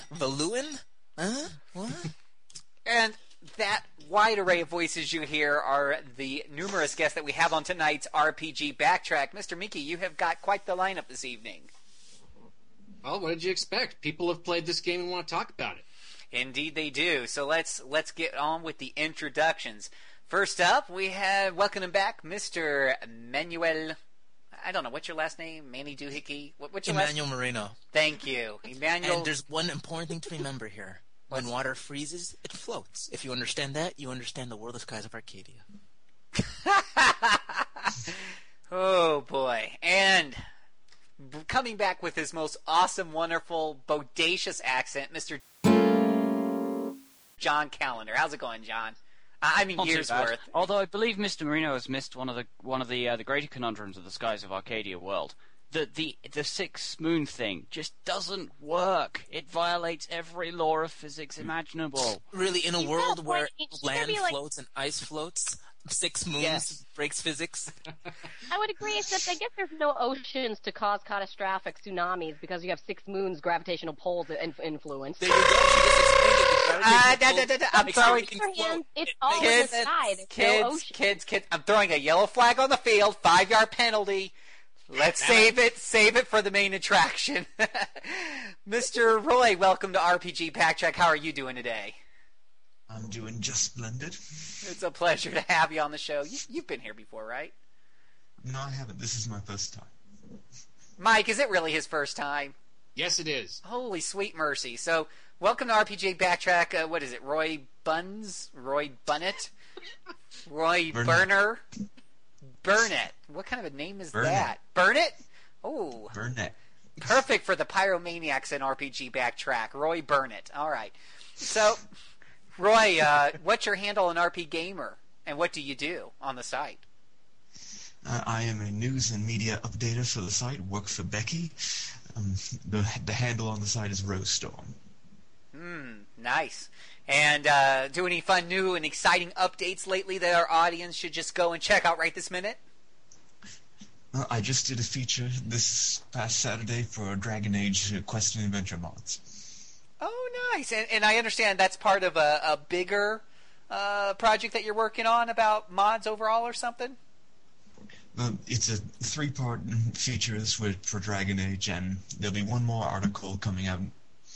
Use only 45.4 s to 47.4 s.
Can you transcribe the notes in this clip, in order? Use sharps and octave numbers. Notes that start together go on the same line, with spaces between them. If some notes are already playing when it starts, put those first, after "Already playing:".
G3 A3 A#3 C#4 F4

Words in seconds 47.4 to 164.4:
John Calendar. How's it going, John? I I mean, Not years worth. Although I believe Mr. Moreno has missed one of the one of the uh, the greater conundrums of the skies of Arcadia world. The the the six moon thing just doesn't work. It violates every law of physics hmm. imaginable. Really, in a You've world a where point. It should land like- floats and ice floats, six moons Yes. breaks physics. I would agree, except I guess there's no oceans to cause catastrophic tsunamis because you have six moons gravitational poles in- influence. There you go. Ah, da, da, da, da. I'm makes sorry. everything For him, float. it's It all in makes the sky. There's Kids, ocean. kids, kids. I'm throwing a yellow flag on the field. Five yard penalty. Let's save it. Save it for the main attraction. Mr. Roy, welcome to RPG Backtrack. How are you doing today? I'm doing just splendid. It's a pleasure to have you on the show. You, you've been here before, right? No, I haven't. This is my first time. Mike, is it really his first time? Yes, it is. Holy sweet mercy. So, welcome to RPG Backtrack. Uh, what is it? Roy Buns? Roy Bunnett? Roy Burnett. Burner? Burnett. What kind of a name is Burnett. that? Burnett? Oh, Burnett. perfect for the pyromaniacs in RPG Backtrack. Roy Burnett. All right. So, Roy, uh, what's your handle on RP Gamer? And what do you do on the site? Uh, I am a news and media updater for the site. Work for Becky. Um, the the handle on the site is Rosestorm. Hmm, nice. And uh, do any fun, new, and exciting updates lately that our audience should just go and check out right this minute? Well, I just did a feature this past Saturday for Dragon Age uh, Quest and Adventure mods. Oh, nice. And, and I understand that's part of a, a bigger uh, project that you're working on about mods overall or something? Um, it's a three-part feature this week for Dragon Age, and there'll be one more article coming out,